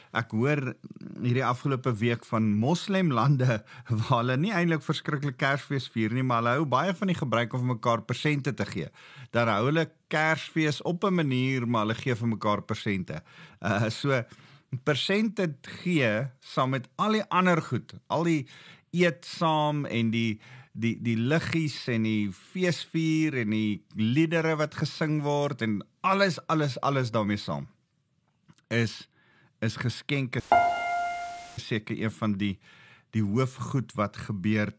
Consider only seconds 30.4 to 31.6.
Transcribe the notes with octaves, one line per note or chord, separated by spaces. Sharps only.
F5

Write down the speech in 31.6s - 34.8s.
seker een van die die hoofgoed wat gebeur